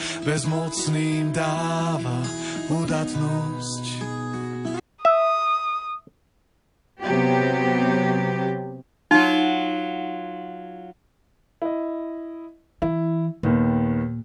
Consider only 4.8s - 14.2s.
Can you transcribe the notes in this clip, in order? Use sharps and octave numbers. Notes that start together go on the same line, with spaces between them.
E5 D#6
C3 F#3 B3 G4
F#3 D#4 F4
E4 D#5
E3 E4
D#2 A#2 D#3 B3